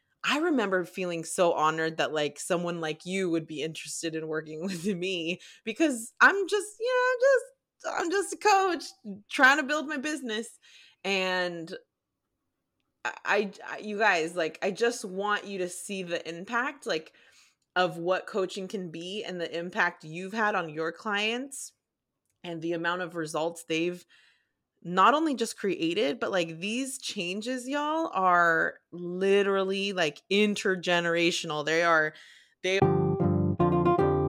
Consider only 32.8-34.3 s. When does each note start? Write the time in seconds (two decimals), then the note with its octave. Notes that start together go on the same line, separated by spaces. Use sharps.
32.82 G2 D3 F3 G4
33.20 G2 D3 F3
33.59 F2 D3 F3 F4
33.72 F4
33.85 F4
33.98 F2 D3 F3 G4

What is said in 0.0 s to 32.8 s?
I remember feeling so honored that like someone like you would be interested in working with me because I'm just, you know, I'm just I'm just a coach trying to build my business. And I, I you guys like I just want you to see the impact like of what coaching can be and the impact you've had on your clients and the amount of results they've not only just created, but like these changes, y'all, are literally like intergenerational. They are, they